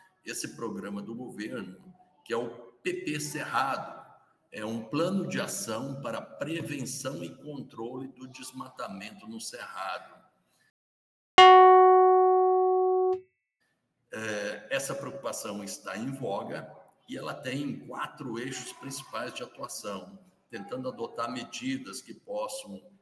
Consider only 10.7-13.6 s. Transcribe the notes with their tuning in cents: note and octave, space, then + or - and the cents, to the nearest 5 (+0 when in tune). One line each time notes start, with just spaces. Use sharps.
F#4 +5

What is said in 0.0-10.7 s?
esse programa do governo, que é o PP Cerrado, é um plano de ação para prevenção e controle do desmatamento no Cerrado.